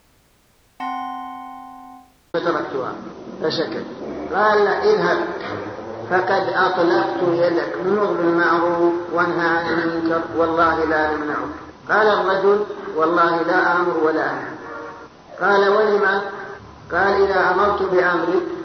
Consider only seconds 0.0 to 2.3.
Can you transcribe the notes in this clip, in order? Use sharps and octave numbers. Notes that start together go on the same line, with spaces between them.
C4 F#5 A5 C6 A#6